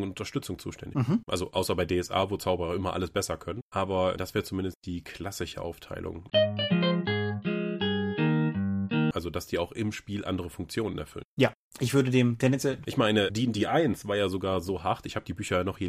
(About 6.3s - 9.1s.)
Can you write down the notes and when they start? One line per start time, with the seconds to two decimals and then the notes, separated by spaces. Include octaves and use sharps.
6.33 G#2 D#5
6.59 D5
6.70 F3 G#3
6.83 C5
7.07 G#2 G#4
7.45 F3 G#3
7.81 G2 G#4
8.18 D#3 A#3
8.55 G2
8.91 D#3 A#3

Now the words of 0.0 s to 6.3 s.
und Unterstützung zuständig. Mhm. Also außer bei DSA, wo Zauberer immer alles besser können. Aber das wäre zumindest die klassische Aufteilung.